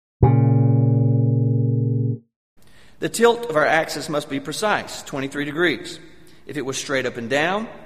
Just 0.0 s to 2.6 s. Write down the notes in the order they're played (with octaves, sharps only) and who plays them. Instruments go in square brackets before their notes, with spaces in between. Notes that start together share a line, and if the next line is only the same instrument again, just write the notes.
[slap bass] A#2 C#3